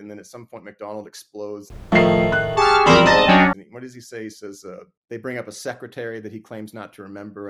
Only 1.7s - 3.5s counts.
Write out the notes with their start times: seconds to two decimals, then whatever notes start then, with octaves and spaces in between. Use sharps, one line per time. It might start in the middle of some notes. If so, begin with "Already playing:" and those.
1.92 A2 D#3 F3 A3 C7
2.32 F#6
2.57 G4 G#4 A5 C#6 F6
2.86 E1 F2 G3 C4 A#4 C5 B5
3.06 G#2 D#5 A5 A#5 A6 A#6
3.28 F#3 C#4 D4 D#5 G5 G#5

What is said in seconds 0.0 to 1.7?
And then at some point, MacDonald explodes.